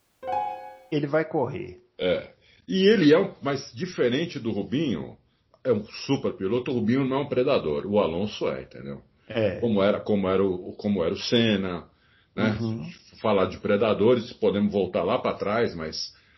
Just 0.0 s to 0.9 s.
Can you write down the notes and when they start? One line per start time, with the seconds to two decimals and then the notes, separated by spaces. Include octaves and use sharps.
0.23 C5
0.27 F#5
0.32 G#5